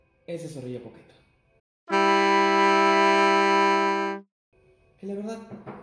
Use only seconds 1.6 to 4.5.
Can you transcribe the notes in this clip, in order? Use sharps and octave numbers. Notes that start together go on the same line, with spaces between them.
G3 E4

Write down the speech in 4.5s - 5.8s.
Que la verdad,